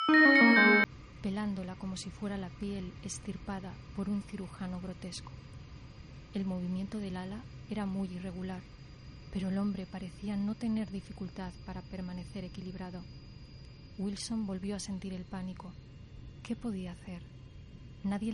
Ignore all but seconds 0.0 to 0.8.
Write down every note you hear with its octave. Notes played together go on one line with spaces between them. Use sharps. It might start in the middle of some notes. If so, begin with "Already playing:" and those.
Already playing: E6
D#4
A#6
C#4
C#7
A#3
G#3 G6